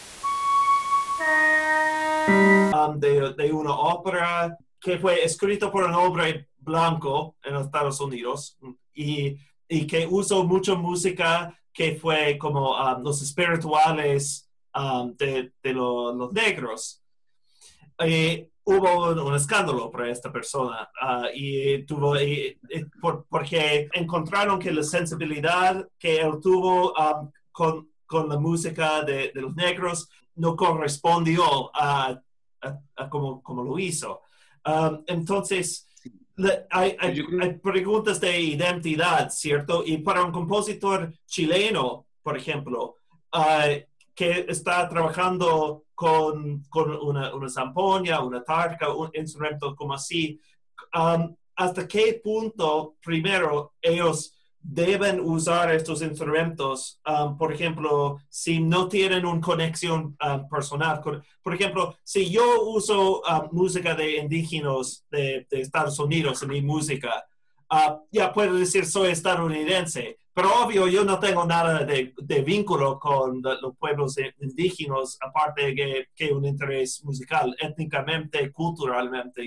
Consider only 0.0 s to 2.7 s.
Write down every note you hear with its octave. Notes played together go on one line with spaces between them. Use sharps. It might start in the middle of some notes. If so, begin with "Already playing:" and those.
C#6
D#4 A#6
G3 B6